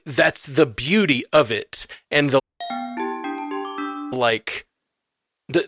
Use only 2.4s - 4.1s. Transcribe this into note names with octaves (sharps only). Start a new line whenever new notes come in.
F5
B3 G5
E4 G4 A5
D4 G5
A5
G4 C6
D6
D4 E6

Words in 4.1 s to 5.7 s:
like. The